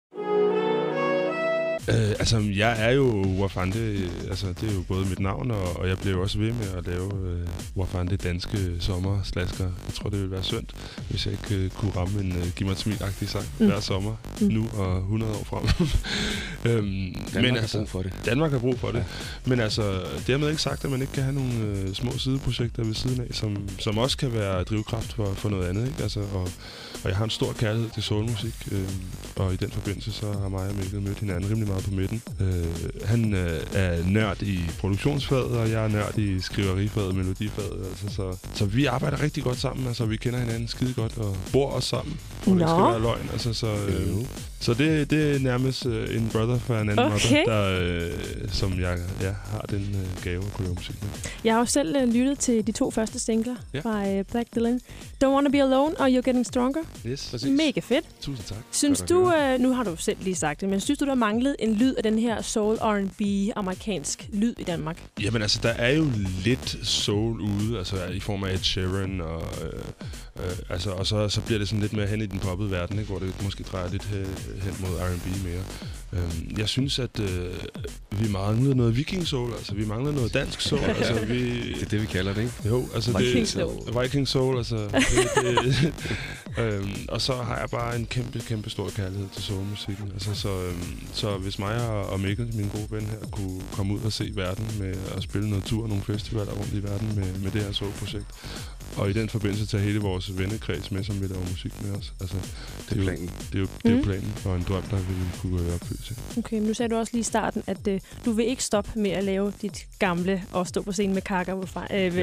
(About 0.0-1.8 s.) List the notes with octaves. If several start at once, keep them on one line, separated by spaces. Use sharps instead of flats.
D#3 F#3 B3 G#4
A4
C#5
E5